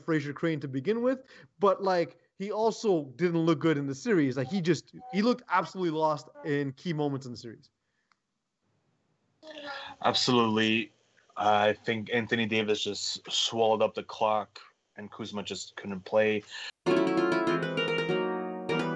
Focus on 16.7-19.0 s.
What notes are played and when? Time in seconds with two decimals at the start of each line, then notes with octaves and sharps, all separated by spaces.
16.86 F#3 A3 C#4 E4 F4
16.96 E4
17.07 E4
17.17 F4
17.32 E4
17.47 E3 G#3 C4 F4
17.62 B4
17.77 A#4
17.88 A#4
17.98 A#4
18.09 F#3 A#3 D#4
18.69 E3 G3 B3 A#4
18.79 B4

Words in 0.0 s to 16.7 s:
Frasier Crane to begin with, but like he also didn't look good in the series. Like he just he looked absolutely lost in key moments in the series. Absolutely. I think Anthony Davis just swallowed up the clock and Kuzma just couldn't play.